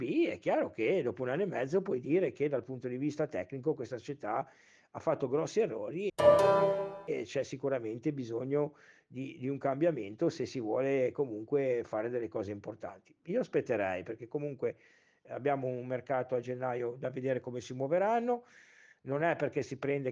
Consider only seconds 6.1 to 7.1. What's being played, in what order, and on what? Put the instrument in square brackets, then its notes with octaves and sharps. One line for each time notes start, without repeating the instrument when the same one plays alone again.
[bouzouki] E3 [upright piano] D5
[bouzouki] G3